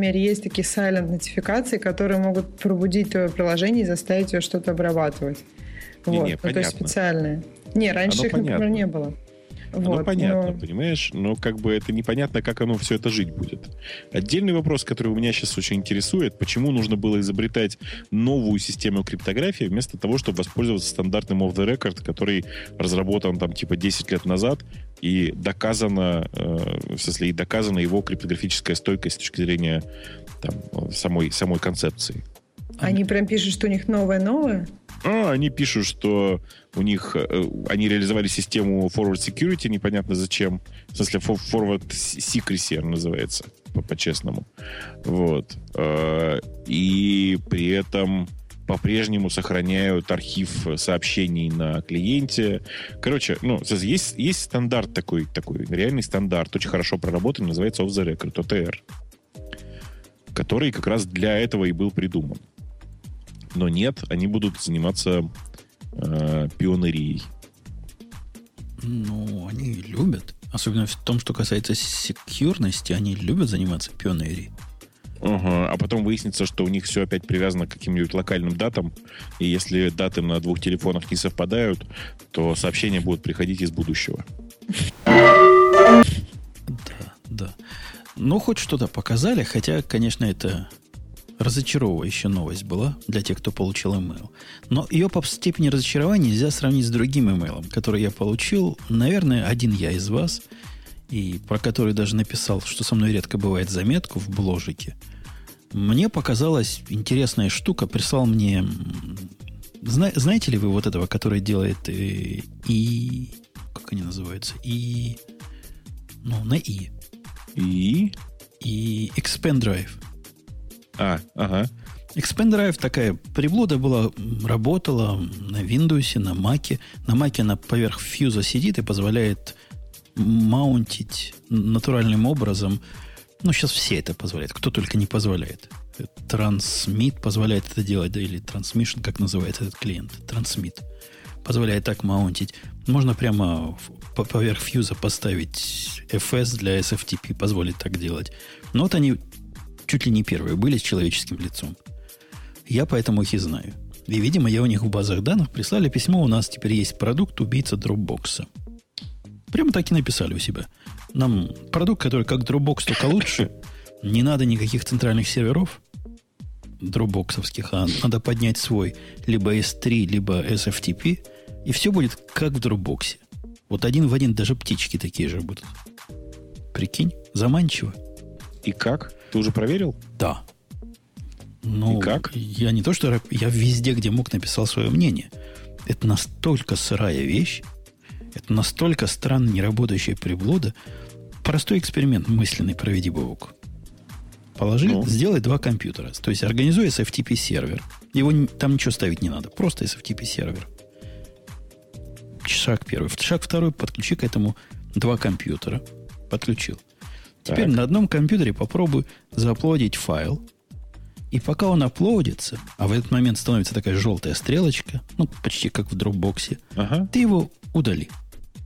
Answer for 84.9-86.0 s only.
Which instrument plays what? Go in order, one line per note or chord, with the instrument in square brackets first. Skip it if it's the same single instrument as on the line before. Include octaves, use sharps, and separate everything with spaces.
[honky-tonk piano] C2 F3 B6 [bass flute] D5
[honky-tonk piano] D#5 D6
[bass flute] F#4
[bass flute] G4 [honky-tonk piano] D5 E5
[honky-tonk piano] A#3 D5 [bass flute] A#4